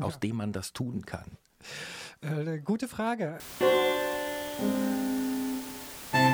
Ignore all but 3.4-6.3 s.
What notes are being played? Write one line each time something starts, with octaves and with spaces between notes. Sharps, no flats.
D4 F#4 C5
G#3 C4
C3 C4 E4 C5 A5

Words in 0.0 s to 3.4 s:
aus dem man das tun kann? Äh, gute Frage.